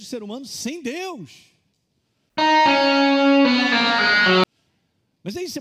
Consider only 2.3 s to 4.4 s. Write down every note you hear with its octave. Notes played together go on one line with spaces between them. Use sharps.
D#4
C#4
B3
A#3
G#3
F#3